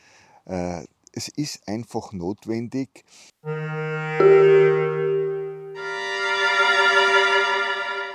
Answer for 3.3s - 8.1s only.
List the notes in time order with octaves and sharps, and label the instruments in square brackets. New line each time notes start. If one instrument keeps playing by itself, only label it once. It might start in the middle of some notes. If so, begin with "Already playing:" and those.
[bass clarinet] D#3
[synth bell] G4
[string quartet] G4 D5 F5 A#5 B5